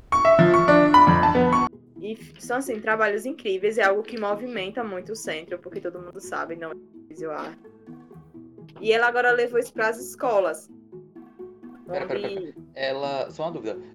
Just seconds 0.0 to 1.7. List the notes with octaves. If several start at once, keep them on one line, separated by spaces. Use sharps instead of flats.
C#6
E5
F3
C#6
D4
B5
F2
A5
B3
C#6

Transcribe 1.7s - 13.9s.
E são, assim, trabalhos incríveis, é algo que movimenta muito o centro, porque todo mundo sabe, não é visual. E ela agora levou isso para as escolas. Pera, pera, pera, Ela, só uma dúvida,